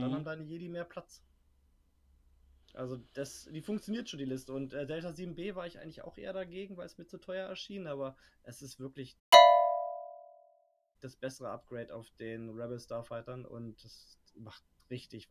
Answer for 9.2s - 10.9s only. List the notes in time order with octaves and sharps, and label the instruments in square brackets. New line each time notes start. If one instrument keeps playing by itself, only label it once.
[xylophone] D5 E5 F5 B5